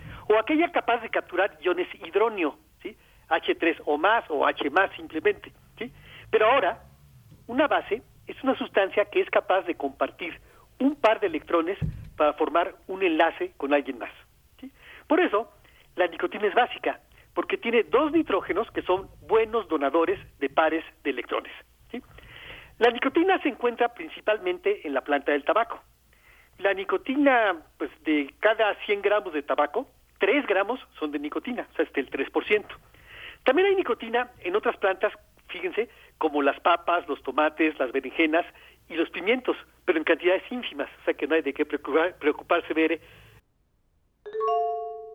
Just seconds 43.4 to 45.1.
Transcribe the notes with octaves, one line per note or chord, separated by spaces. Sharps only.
G#4
A4
C#6
F5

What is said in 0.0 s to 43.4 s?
o aquella capaz de capturar iones hidróneo, ¿sí? H3 o más, o H más simplemente. ¿sí? Pero ahora, una base es una sustancia que es capaz de compartir un par de electrones para formar un enlace con alguien más. Por eso, la nicotina es básica, porque tiene dos nitrógenos que son buenos donadores de pares de electrones. La nicotina se encuentra principalmente en la planta del tabaco. La nicotina, pues de cada 100 gramos de tabaco, 3 gramos son de nicotina, o sea, es del 3%. También hay nicotina en otras plantas, fíjense, como las papas, los tomates, las berenjenas y los pimientos, pero en cantidades ínfimas, o sea que no hay de qué preocupar, preocuparse, ver,